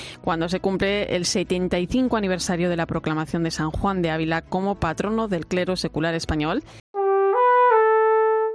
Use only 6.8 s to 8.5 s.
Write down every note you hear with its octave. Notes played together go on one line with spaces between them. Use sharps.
G4
B4
A4